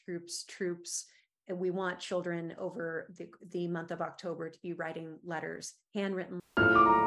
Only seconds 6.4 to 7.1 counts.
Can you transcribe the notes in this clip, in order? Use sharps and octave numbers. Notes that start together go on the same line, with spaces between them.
A2 F3 A3 F6
D6
A#5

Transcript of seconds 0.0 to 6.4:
groups, troops, and we want children over the, the month of October to be writing letters, handwritten